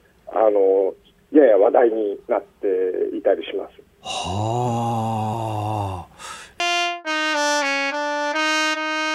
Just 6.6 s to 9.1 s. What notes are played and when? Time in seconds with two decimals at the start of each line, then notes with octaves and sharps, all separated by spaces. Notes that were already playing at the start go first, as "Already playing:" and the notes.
Already playing: F4
7.06 D#4
7.35 D4
7.63 C#4
7.92 D4
8.34 D#4
8.76 D#4